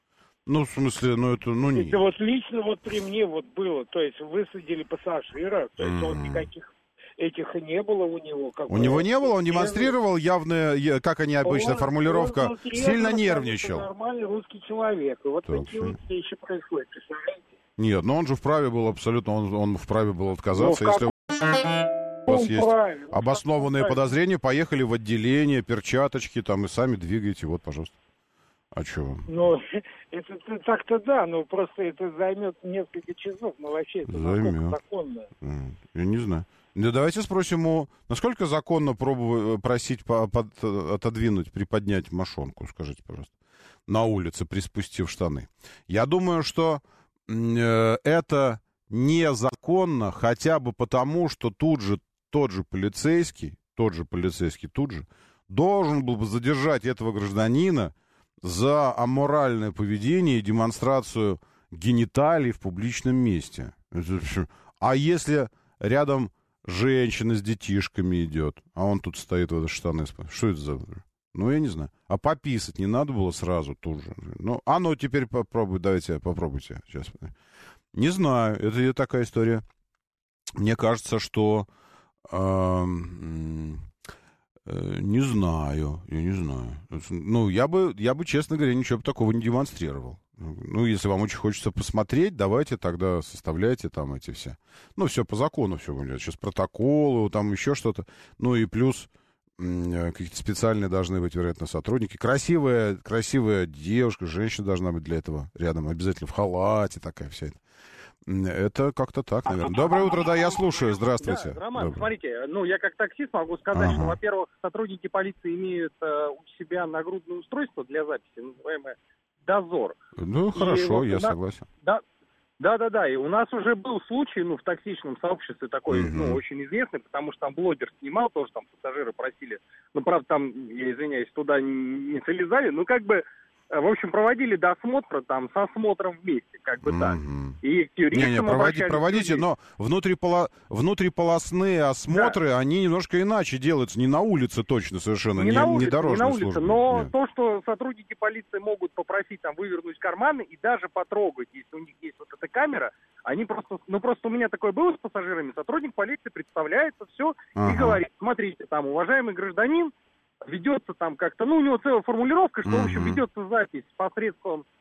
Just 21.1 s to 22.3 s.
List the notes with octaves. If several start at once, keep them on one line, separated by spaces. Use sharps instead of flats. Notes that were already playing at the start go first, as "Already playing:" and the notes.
D4
D#3
C4
E3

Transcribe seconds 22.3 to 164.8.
вас есть праве? Ну, обоснованные подозрения, поехали в отделение, перчаточки там и сами двигаете, вот, пожалуйста. А что вам? Ну, это, это так-то да, но просто это займет несколько часов, но вообще это Займет. законно. Я не знаю. Ну, давайте спросим у... Насколько законно пробовать, просить по- под- отодвинуть, приподнять мошонку, скажите, пожалуйста, на улице, приспустив штаны? Я думаю, что э, это незаконно хотя бы потому, что тут же тот же полицейский, тот же полицейский тут же, должен был бы задержать этого гражданина за аморальное поведение и демонстрацию гениталий в публичном месте. А если рядом женщина с детишками идет, а он тут стоит в этой штаны, что это за... Ну, я не знаю. А пописать не надо было сразу тут же? Ну, а ну, теперь попробуй, давайте, попробуйте. Сейчас. Не знаю, это такая история. Мне кажется, что... эм, э, не знаю, я не знаю. Ну, я бы, я бы, честно говоря, ничего бы такого не демонстрировал. Ну, если вам очень хочется посмотреть, давайте тогда составляйте там эти все. Ну, все по закону все будет. Сейчас протоколы, там еще что-то. Ну, и плюс э, какие-то специальные должны быть, вероятно, сотрудники. Красивая, красивая девушка, женщина должна быть для этого рядом. Обязательно в халате такая вся эта. М, Это как-то так, наверное. Доброе утро, да, я слушаю. Здравствуйте. Да, Роман, Доброе. смотрите, ну, я как таксист могу сказать, Ага. что, во-первых, сотрудники полиции имеют э, у себя нагрудное устройство для записи, называемое «Дозор». Ну, И хорошо, вот я нас- согласен. Да, да, да, да. И у нас уже был случай, ну, в токсичном сообществе такой, Мгм. ну, очень известный, потому что там блогер снимал, тоже там пассажиры просили. Ну, правда, там, я извиняюсь, туда не, залезали. Ну, как бы, в общем, проводили досмотр там со смотром вместе, как бы так. Мгм. И к юристам Не-не, проводи- обращались проводите, но внутриполо- внутриполосные осмотры, они немножко иначе делаются, не на улице точно совершенно, не, не, на не улице, не дорожной на улице, но Нет. то, что сотрудники полиции могут попросить там вывернуть карманы и даже потрогать, если у них есть вот эта камера, они просто, ну просто у меня такое было с пассажирами, сотрудник полиции представляется, все, Ага. и говорит, смотрите, там, уважаемый гражданин, ведется там как-то, ну, у него целая формулировка, что, в общем, ведется запись посредством